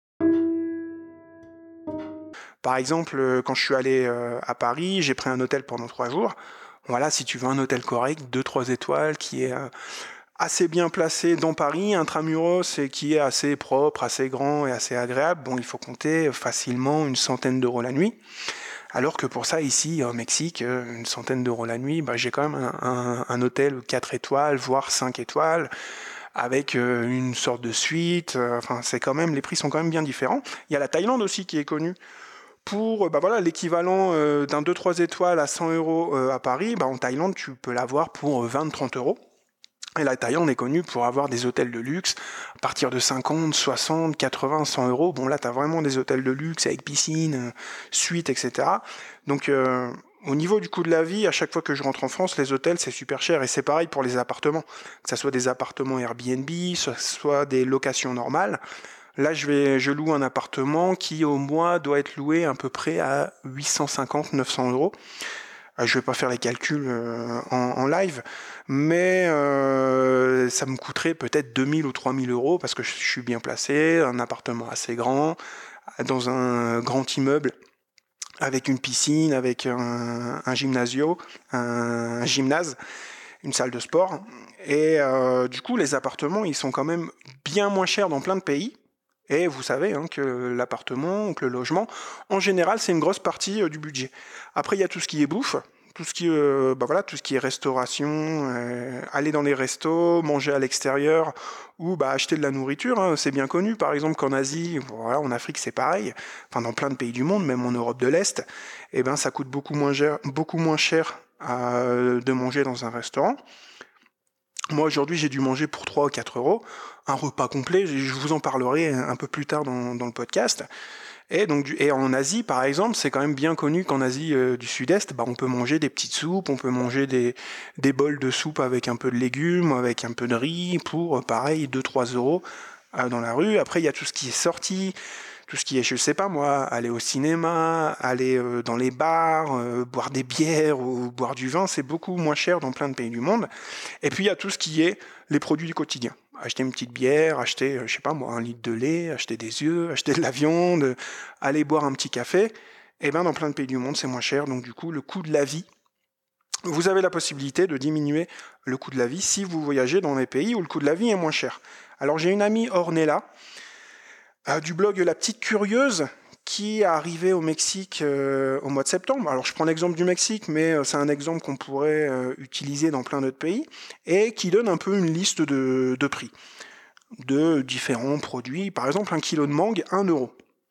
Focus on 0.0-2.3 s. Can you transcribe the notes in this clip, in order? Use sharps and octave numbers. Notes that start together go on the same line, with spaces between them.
E4
D#4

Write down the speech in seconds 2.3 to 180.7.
Par exemple, euh, quand je suis allé euh, à Paris, j'ai pris un hôtel pendant trois jours. Voilà, si tu veux un hôtel correct, deux trois étoiles, qui est assez bien placé dans Paris, intramuros, et qui est assez propre, assez grand et assez agréable, bon, il faut compter facilement une centaine d'euros la nuit. Alors que pour ça, ici, au Mexique, une centaine d'euros la nuit, bah, j'ai quand même un, un, hôtel 4 étoiles, voire 5 étoiles, avec euh, une sorte de suite. Euh, enfin, c'est quand même les prix sont quand même bien différents. Il y a la Thaïlande aussi qui est connue pour bah voilà l'équivalent euh, d'un 2-3 étoiles à 100 euros à Paris. Bah, en Thaïlande, tu peux l'avoir pour 20-30 euros. Et la Thaïlande est connue pour avoir des hôtels de luxe à partir de 50, 60, 80, 100 euros. Bon là, tu as vraiment des hôtels de luxe avec piscine, euh, suite, etc. Donc euh, au niveau du coût de la vie, à chaque fois que je rentre en France, les hôtels c'est super cher et c'est pareil pour les appartements, que ce soit des appartements Airbnb, ce soit des locations normales. Là, je vais, je loue un appartement qui au mois doit être loué à peu près à 850-900 euros. Euh, je vais pas faire les calculs euh, en, live, mais euh, ça me coûterait peut-être 2000 ou 3000 euros parce que je suis bien placé, un appartement assez grand, dans un grand immeuble avec une piscine, avec un, gymnasio, un, gymnase, une salle de sport. Et du coup, les appartements, ils sont quand même bien moins chers dans plein de pays. Et vous savez hein, que l'appartement, que le logement, en général, c'est une grosse partie euh, du budget. Après, il y a tout ce qui est bouffe, tout ce qui, euh, bah voilà, tout ce qui est restauration, euh, aller dans les restos, manger à l'extérieur ou bah, acheter de la nourriture. Hein, c'est bien connu, par exemple qu'en Asie, voilà, en Afrique c'est pareil. Enfin, dans plein de pays du monde, même en Europe de l'Est, eh ben ça coûte beaucoup moins cher, beaucoup moins cher de manger dans un restaurant. Moi aujourd'hui j'ai dû manger pour 3 ou 4 euros un repas complet, je vous en parlerai un peu plus tard dans, le podcast. Et donc et en Asie par exemple, c'est quand même bien connu qu'en Asie euh, du Sud-Est, bah, on peut manger des petites soupes, on peut manger des, des bols de soupe avec un peu de légumes, avec un peu de riz pour pareil 2-3 euros euh, dans la rue. Après il y a tout ce qui est sorti, tout ce qui est, je sais pas moi, aller au cinéma, aller euh, dans les bars, euh, boire des bières ou boire du vin, c'est beaucoup moins cher dans plein de pays du monde. Et puis il y a tout ce qui est les produits du quotidien. Acheter une petite bière, acheter, euh, je sais pas moi, un litre de lait, acheter des œufs, acheter de la viande, aller boire un petit café. Et eh ben dans plein de pays du monde, c'est moins cher. Donc du coup, le coût de la vie vous avez la possibilité de diminuer le coût de la vie si vous voyagez dans les pays où le coût de la vie est moins cher. Alors j'ai une amie Ornella euh, du blog La Petite Curieuse qui est arrivé au Mexique euh, au mois de septembre. Alors je prends l'exemple du Mexique, mais euh, c'est un exemple qu'on pourrait utiliser dans plein d'autres pays, et qui donne un peu une liste de, de, prix de différents produits. Par exemple, un kilo de mangue, 1 euro.